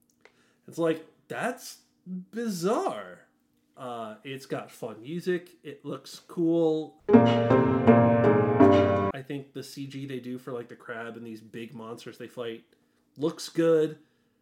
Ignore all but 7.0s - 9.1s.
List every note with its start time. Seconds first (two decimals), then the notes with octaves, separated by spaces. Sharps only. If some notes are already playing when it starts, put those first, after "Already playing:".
7.09 G#3
7.13 A#2 A#3
7.50 C3 C4
7.87 A#2 A#3
8.24 G#2 G#3
8.60 G2 G3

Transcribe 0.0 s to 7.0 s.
It's like that's bizarre. Uh, it's got fun music. It looks cool.